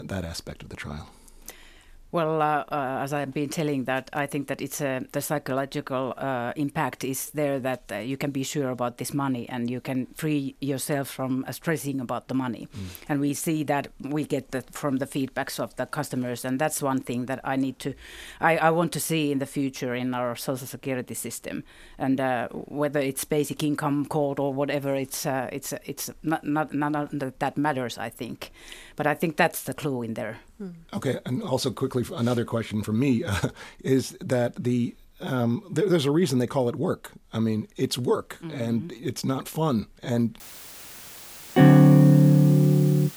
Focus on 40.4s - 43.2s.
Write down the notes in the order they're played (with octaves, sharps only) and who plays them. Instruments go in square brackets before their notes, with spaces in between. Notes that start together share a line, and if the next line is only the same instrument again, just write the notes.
[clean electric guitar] D3 F#3 C4 F#4